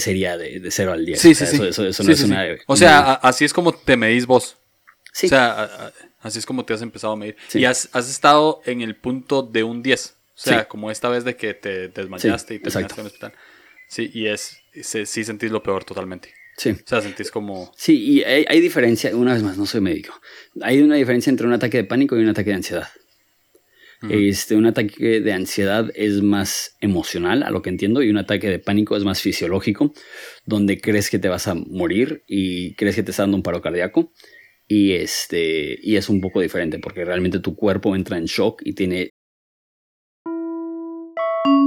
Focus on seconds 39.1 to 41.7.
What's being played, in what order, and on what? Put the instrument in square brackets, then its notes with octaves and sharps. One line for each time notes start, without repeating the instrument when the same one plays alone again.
[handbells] E4
E5 C#6
[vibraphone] C#4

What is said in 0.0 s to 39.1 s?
sería de, de 0 al 10. Sí, sí, sí. Eso, no es una, o sea, así es como te medís vos. Sí. O sea, así es como te has empezado a medir. Y has, has, estado en el punto de un 10. O sea, como esta vez de que te desmayaste y te en el hospital. Sí, y es, sí sentís lo peor totalmente. Sí. O sea, sentís como... Sí, y hay, diferencia, una vez más, no soy médico. Hay una diferencia entre un ataque de pánico y un ataque de ansiedad. Este, un ataque de ansiedad es más emocional, a lo que entiendo, y un ataque de pánico es más fisiológico, donde crees que te vas a morir y crees que te está dando un paro cardíaco. Y, este, y es un poco diferente porque realmente tu cuerpo entra en shock y tiene